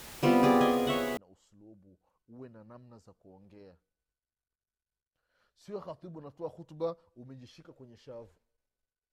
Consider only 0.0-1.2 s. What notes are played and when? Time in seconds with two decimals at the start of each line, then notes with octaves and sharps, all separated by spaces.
0.23 G3 B3 C4 F4
0.43 G4 G#4 D5
0.61 D#5 G#5
0.87 C#5 E5 F#5